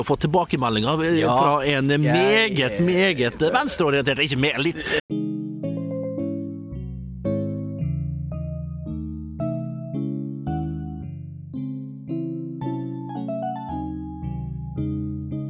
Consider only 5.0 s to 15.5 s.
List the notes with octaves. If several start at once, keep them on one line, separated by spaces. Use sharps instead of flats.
C#3 E3 G#3 D#4
A2 E3 G#3 C#4 C#5
C5
C5
C5
G#2 E3 G#3 C#4 E4 C#5
C2 C3 F#3
G#2 D#3 G#3 C4 E4 C#5
D#2 C#3 E3
D#2 C#3 E3 D#5
D#2 D#3 A3 D#4
C3 E3 A3 D#4 E5
C#3 G#3 C#4 E4
D#2 D#3 G#3 C#4 E4 F#5
F#2 C#3 E3
C#3 G#3 C4
C#3 E3 C4 E4
C3 F#3 C#4 E4 A5
G#5
C3 F#3 A3 C#4 F#5
E5
F#5
A5
D#2 C#3 F#3 C4 D#4 G#5
C#2 C3 D#3 F#3
E2 C#3 G#3 D#4
C#3 G#3 D#4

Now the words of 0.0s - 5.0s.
Du har fått tilbakemeldinger Ja, fra en meget, meget venstreorientert, ikke mer, litt